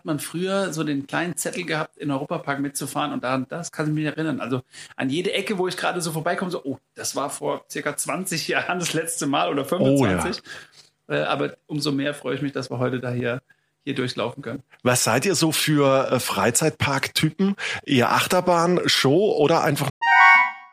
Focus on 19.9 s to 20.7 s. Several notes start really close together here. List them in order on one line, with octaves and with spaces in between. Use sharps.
A#5 G5 F#5 B5 C#6